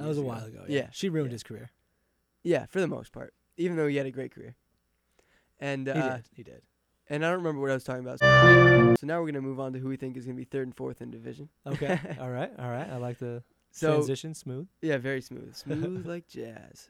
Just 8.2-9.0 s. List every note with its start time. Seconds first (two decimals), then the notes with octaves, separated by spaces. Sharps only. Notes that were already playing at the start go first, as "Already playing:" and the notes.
Already playing: C2 D5
8.42 F3
8.75 A#2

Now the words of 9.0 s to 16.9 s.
So now we're gonna move on to who we think is gonna be third and fourth in division. Okay. all right. All right. I like the So transition. Smooth. Yeah, very smooth. Smooth like jazz.